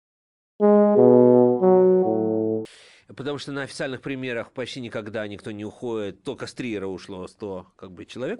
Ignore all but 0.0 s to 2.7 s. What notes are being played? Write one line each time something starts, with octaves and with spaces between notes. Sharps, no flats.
G#3
B2
F#3
A2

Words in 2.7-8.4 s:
Потому что на официальных премьерах почти никогда никто не уходит. Только с Триера ушло 100 как бы, человек.